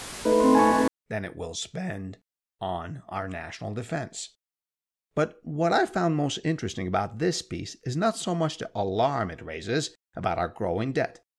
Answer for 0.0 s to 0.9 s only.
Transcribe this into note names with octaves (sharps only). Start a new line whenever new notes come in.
A3 D#4 B4
C4 C6
G#5 A5 C#6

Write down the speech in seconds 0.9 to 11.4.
than it will spend on our national defense. But what I found most interesting about this piece is not so much the alarm it raises about our growing debt,